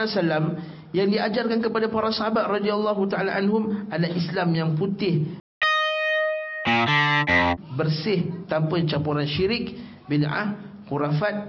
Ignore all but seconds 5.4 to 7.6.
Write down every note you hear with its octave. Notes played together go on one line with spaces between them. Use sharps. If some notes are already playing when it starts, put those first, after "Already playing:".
D#5
A#2
D3
F2